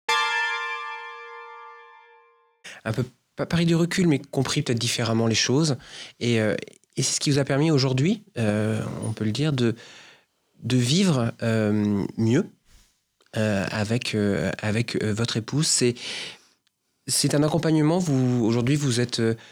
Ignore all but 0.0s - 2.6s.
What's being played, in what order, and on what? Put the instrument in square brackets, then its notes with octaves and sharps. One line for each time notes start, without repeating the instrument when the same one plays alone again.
[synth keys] A#4 A5 C6 D6 G#6